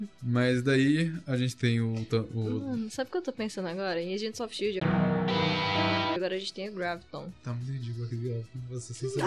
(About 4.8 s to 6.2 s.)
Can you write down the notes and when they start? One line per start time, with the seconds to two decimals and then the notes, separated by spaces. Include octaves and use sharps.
4.81 B1 E2 D#3
5.28 G4 B4
5.75 D#4 E4